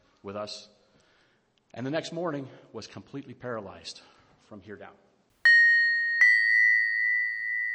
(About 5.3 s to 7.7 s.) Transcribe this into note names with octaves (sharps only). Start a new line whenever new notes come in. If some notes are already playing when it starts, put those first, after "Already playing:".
A#6
B6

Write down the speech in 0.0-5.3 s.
with us. And the next morning was completely paralyzed from here down.